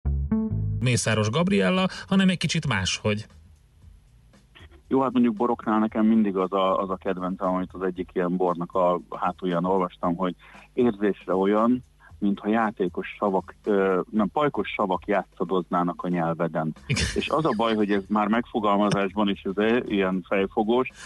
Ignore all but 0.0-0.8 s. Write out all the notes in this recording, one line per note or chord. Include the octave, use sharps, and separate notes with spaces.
C#2
A3
G#1